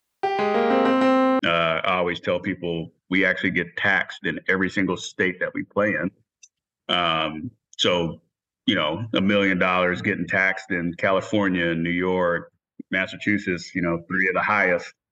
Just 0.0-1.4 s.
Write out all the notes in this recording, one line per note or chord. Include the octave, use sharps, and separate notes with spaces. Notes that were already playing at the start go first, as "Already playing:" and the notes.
G4
G#3
A#3
C4
C4
C4